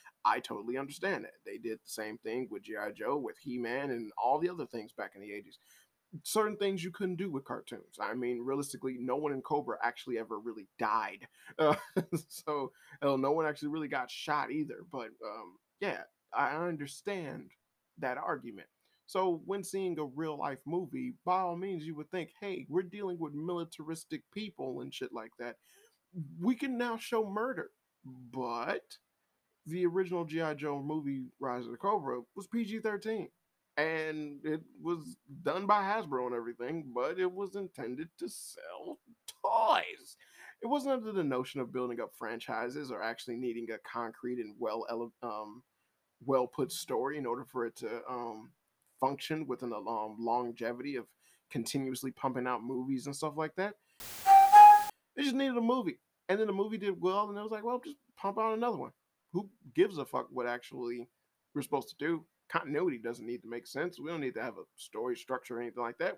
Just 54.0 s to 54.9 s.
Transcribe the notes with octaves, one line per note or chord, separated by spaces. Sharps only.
G5
G#5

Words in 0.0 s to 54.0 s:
I totally understand that. They did the same thing with G.I. Joe, with He Man, and all the other things back in the 80s. Certain things you couldn't do with cartoons. I mean, realistically, no one in Cobra actually ever really died. Uh, so, no one actually really got shot either. But um, yeah, I understand that argument. So when seeing a real life movie, by all means, you would think, hey, we're dealing with militaristic people and shit like that. We can now show murder. But the original G.I. Joe movie, Rise of the Cobra, was PG 13. And it was done by Hasbro and everything, but it was intended to sell toys. It wasn't under the notion of building up franchises or actually needing a concrete and well um, well put story in order for it to um, function with an um, longevity of continuously pumping out movies and stuff like that.